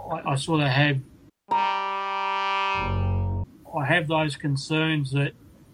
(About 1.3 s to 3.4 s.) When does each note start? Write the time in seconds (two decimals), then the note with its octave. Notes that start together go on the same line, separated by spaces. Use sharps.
1.51 G3 A#5
2.77 F#1